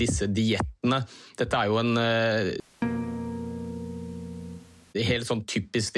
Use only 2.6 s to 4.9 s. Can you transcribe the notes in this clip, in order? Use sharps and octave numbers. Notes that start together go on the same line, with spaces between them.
F2 B2 A#3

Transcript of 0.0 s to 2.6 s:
disse diettene. Dette er jo en uh,